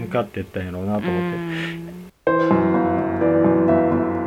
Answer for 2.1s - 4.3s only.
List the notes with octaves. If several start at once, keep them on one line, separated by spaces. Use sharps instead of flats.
E3 C5
F#2
G1
G1
E3 D5
F#2
G1 E5
G1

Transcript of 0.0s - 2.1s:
向かっていったんやろうなと思って、うん。